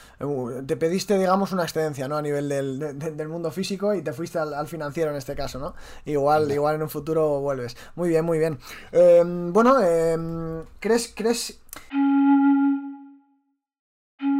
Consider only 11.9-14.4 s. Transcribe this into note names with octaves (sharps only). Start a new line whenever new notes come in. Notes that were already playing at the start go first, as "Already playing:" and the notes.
C#4
C#4